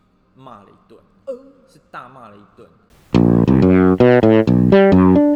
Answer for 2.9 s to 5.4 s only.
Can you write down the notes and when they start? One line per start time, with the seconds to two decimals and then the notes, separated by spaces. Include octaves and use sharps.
3.14 A#1
3.48 C2
3.62 F#2
4.00 B2
4.23 A2
4.47 B1
4.72 G3
4.92 F#2
5.16 D4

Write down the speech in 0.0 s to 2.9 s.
骂了一顿，是大骂了一顿。